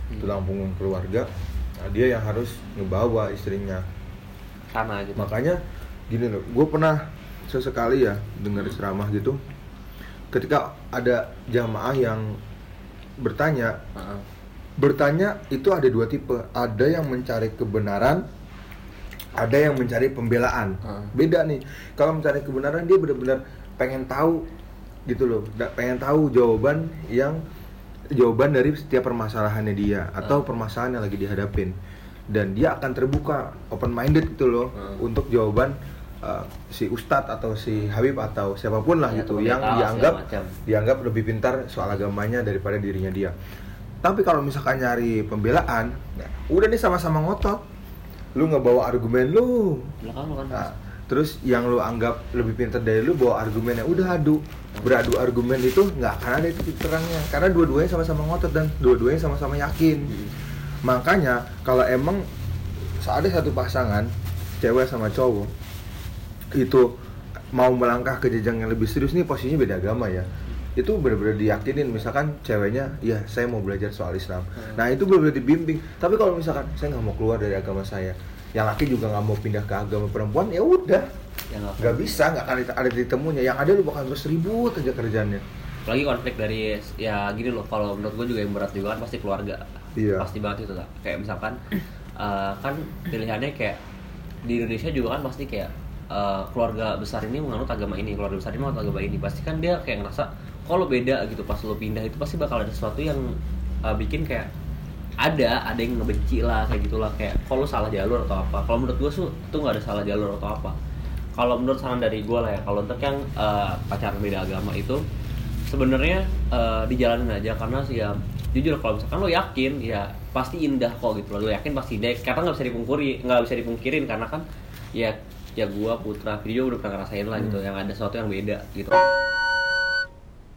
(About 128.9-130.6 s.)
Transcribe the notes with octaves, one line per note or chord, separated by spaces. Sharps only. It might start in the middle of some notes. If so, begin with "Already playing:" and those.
C#5 A#5 F#6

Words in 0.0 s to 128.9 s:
tulang punggung keluarga. Nah, dia yang harus ngebawa istrinya. karena gitu Makanya gini loh, gue pernah sesekali ya dengar ceramah gitu. Ketika ada jamaah yang bertanya Heeh. Bertanya itu ada dua tipe. Ada yang mencari kebenaran ada yang mencari pembelaan. Heeh. beda nih. Kalau mencari kebenaran dia benar-benar pengen tahu gitu loh. Pengen tahu jawaban yang jawaban dari setiap permasalahannya dia atau permasalahan yang lagi dihadapin. Dan dia akan terbuka open minded gitu loh Heeh. untuk jawaban uh, si ustadz atau si Habib atau siapa pun lah Ya, gitu yang dianggap dianggap lebih pintar soal agamanya daripada dirinya dia. Tapi kalau misalkan nyari pembelaan, ya udah nih sama-sama ngotot. Lu nggak bawa argumen lu. belakang kan Nah, terus yang lu anggap lebih pintar dari lu bawa argumennya udah adu. Beradu argumen itu nggak akan ada titik terangnya karena dua-duanya sama-sama ngotot dan dua-duanya sama-sama yakin. Makanya kalau emang ada satu pasangan cewek sama cowok itu mau melangkah ke jenjang yang lebih serius nih posisinya beda agama ya itu benar-benar diyakinin misalkan ceweknya ya saya mau belajar soal Islam. Nah itu benar-benar dibimbing. Tapi kalau misalkan saya nggak mau keluar dari agama saya yang laki juga nggak mau pindah ke agama perempuan ya udah. Ya nggak bisa nggak akan ada titik temunya yang ada lu bakal terus ribut aja kerjanya apalagi konflik dari ya gini loh kalau menurut gue juga yang berat juga kan pasti keluarga. Iya. pasti banget itu tak kayak misalkan eh, kan pilihannya kayak di Indonesia juga kan pasti kayak eh, keluarga besar ini menganut agama ini keluarga besar ini menganut agama ini. Pasti kan dia kayak ngerasa kalau beda gitu pas lo pindah itu pasti bakal ada sesuatu yang eh, bikin kayak ada ada yang ngebenci lah kayak gitulah kayak kalau salah jalur atau apa. Kalau menurut gue tuh tuh nggak ada salah jalur atau apa. Kalau menurut saran dari gue lah ya kalau untuk yang eh, pacaran beda agama itu sebenarnya eh, dijalanin aja karena sih ya jujur kalau misalkan lo yakin ya pasti indah kok gitu lo yakin pasti indah karena nggak bisa dipungkiri nggak bisa dipungkirin karena kan ya ya gua putra video udah pernah ngerasain lah gitu yang ada sesuatu yang beda gitu